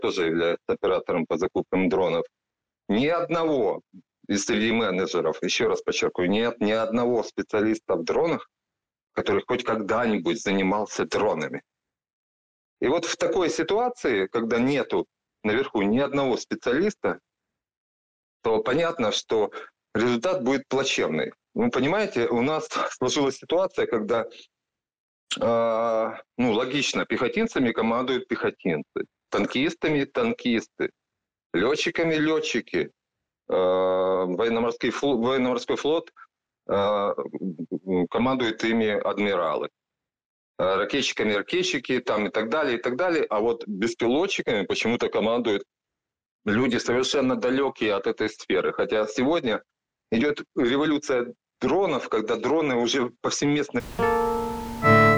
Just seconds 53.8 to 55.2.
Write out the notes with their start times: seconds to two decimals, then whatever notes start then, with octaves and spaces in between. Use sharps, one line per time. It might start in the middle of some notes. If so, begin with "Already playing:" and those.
53.99 A#3 A4
54.84 A2 D3 E5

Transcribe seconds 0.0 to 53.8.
тоже является оператором по закупкам дронов. Ни одного из среди менеджеров, еще раз подчеркиваю, нет ни одного специалиста в дронах, который хоть когда-нибудь занимался дронами. И вот в такой ситуации, когда нету наверху ни одного специалиста, то понятно, что результат будет плачевный. Вы понимаете, у нас сложилась ситуация, когда, э, ну, логично, пехотинцами командуют пехотинцы, танкистами танкисты, летчиками летчики, э, военно-морской, флот, военно-морской флот э, командуют ими адмиралы ракетчиками ракетчики там и так далее, и так далее. А вот беспилотчиками почему-то командуют люди совершенно далекие от этой сферы. Хотя сегодня идет революция дронов, когда дроны уже повсеместно